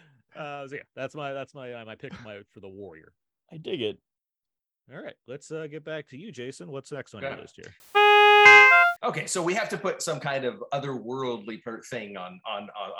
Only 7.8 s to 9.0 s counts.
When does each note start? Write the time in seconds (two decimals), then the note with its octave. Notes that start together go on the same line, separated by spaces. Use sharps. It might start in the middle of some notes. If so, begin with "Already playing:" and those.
7.96 G#4
8.45 C5
8.72 F5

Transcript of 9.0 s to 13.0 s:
Okay, so we have to put some kind of otherworldly per thing on on on,